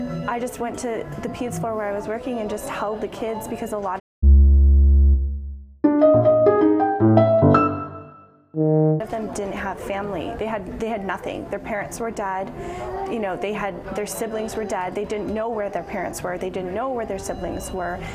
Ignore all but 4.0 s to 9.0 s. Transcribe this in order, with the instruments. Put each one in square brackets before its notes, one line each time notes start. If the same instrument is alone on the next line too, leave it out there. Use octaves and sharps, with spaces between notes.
[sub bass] C#2
[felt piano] D4
D#5
A#1
D#5
G#4
D#4
G5
A2
E5
G1
E6
[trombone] D#3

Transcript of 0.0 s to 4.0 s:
I just went to the peds floor where I was working and just held the kids because a lot